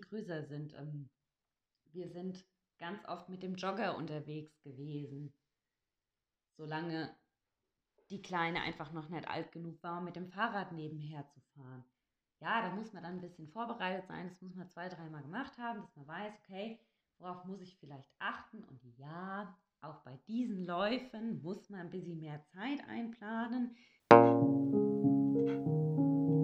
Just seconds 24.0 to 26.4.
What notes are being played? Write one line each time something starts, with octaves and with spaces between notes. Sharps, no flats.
A#2 C#4
C#3
G#3
C#3
A#4
D#3
C#4
D#3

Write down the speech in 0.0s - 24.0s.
größer sind. Ähm, wir sind ganz oft mit dem Jogger unterwegs gewesen, solange die Kleine einfach noch nicht alt genug war, um mit dem Fahrrad nebenher zu fahren ja, da muss man dann ein bisschen vorbereitet sein. Das muss man zwei, dreimal gemacht haben, dass man weiß, okay, worauf muss ich vielleicht achten. Und ja, auch bei diesen Läufen muss man ein bisschen mehr Zeit einplanen.